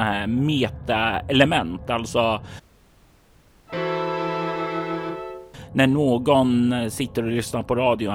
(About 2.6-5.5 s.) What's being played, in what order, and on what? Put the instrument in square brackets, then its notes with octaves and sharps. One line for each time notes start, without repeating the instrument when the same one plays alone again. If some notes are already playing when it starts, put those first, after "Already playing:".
[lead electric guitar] E3 [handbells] F#4 C5 [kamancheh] A4 E5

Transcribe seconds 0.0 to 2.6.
här meta-element, alltså